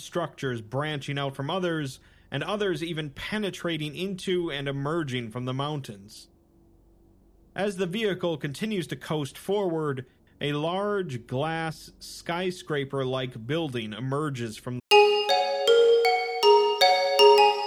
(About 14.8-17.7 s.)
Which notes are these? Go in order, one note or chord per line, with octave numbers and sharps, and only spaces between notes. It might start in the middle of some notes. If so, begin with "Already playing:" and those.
G#4 G#5
C#5 F#5
A#4
F#5
G#4 A#5
C#5 F#5
G#4 A#5
G#5